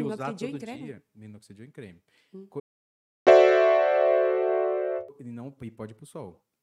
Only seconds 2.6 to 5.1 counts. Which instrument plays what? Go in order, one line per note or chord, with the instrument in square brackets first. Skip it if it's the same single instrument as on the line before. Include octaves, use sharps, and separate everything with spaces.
[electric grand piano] F#4 A4 C5 D5 E5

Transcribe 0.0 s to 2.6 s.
que usar Minoxidil em todo creme? dia. Minoxidil em creme. Hum.